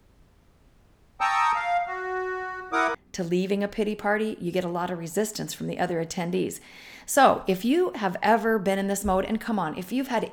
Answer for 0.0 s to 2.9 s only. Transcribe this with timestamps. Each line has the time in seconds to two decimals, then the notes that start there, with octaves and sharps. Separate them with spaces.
1.21 G5 A5 A#5 C#6 D#6 E6
1.56 F5
1.87 F#4
2.72 E4 A#4 F#5 D6 D#6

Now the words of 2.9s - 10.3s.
to leaving a pity party you get a lot of resistance from the other attendees. So if you have ever been in this mode and come on if you've had